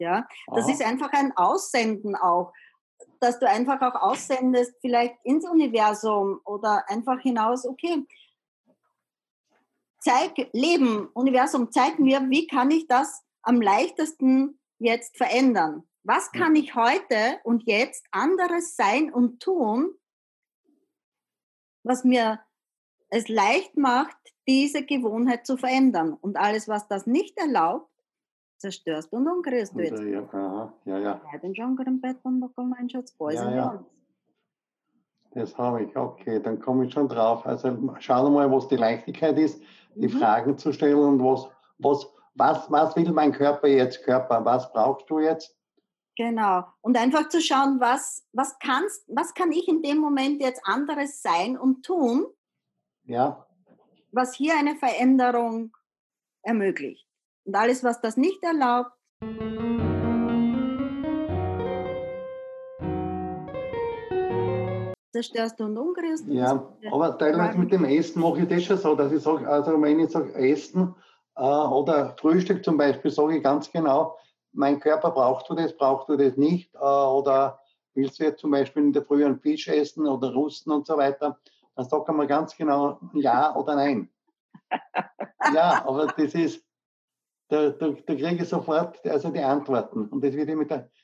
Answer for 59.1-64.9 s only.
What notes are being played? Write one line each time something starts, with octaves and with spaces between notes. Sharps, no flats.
A3
A3
A#3
F#2 D#3 F#3 A3
A#3
A#3
C4
C#4
D#4
F#2 D#3 F#3 F4
A#4
C5
C5
F2 D#3 F#3
C#5
C5
A#4
A4
F#4
A2 F#3 A#4
C5
C#5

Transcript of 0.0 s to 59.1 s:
Ja, das Aha. ist einfach ein Aussenden auch, dass du einfach auch aussendest, vielleicht ins Universum oder einfach hinaus. Okay, zeig, Leben, Universum, zeig mir, wie kann ich das am leichtesten jetzt verändern? Was kann ich heute und jetzt anderes sein und tun, was mir es leicht macht, diese Gewohnheit zu verändern? Und alles, was das nicht erlaubt, zerstörst und umkrierst du jetzt. äh, ja, aha, ja, ja, Ja, ja. das habe ich. Okay, dann komme ich schon drauf. Also schauen wir mal, was die Leichtigkeit ist, die Mhm. Fragen zu stellen und was, was, was, was will mein Körper jetzt, Körper, was brauchst du jetzt? Genau. Und einfach zu schauen, was, was, kannst, was kann ich in dem Moment jetzt anderes sein und tun, Ja, was hier eine Veränderung ermöglicht. Und alles, was das nicht erlaubt,